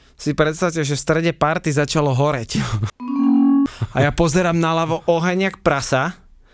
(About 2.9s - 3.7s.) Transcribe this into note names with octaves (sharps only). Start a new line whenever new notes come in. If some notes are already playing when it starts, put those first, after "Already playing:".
B3
C#4
A#3
C#4